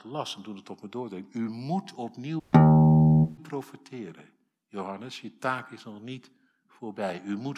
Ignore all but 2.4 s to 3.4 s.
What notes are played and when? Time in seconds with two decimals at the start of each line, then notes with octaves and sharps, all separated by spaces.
2.54 D#2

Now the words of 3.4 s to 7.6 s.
profiteren. Johannes, je taak is nog niet voorbij. U moet